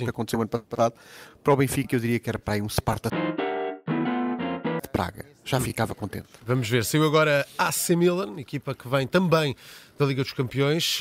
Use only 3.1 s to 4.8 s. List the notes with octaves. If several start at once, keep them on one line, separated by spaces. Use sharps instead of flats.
F#2 E3 F#3 D#4 F4 C5
D4 G4 A#4 E5 F#5
D#3 F#3 A3 B3 E4
A3 B3 F4 F#5
F2 A#3 C4 C#4 F4
E3 A#3 D4 B4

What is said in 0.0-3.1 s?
que aconteceu ano passado. Para o Benfica eu diria que era para aí um Sparta